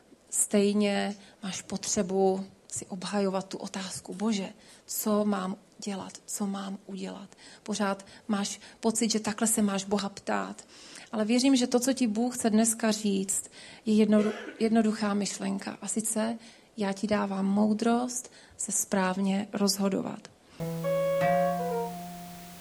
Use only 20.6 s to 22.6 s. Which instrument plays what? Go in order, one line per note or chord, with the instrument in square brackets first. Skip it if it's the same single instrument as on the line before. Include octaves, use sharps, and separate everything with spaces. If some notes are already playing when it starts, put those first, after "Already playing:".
Already playing: [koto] E3
[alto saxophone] C#5
[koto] F3
[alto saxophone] B4
A#4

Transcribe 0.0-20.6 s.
stejně máš potřebu si obhajovat tu otázku, bože, co mám dělat, co mám udělat. Pořád máš pocit, že takhle se máš Boha ptát. Ale věřím, že to, co ti Bůh chce dneska říct, je jednoduchá myšlenka. A sice já ti dávám moudrost se správně rozhodovat.